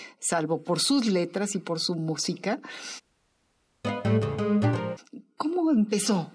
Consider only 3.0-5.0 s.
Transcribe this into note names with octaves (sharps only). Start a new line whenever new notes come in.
B3 D#5 F5
A2 G3 A3
E2 C#3
G#3
A#2 D4 G4
F3 A#4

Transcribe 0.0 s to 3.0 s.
salvo por sus letras y por su música,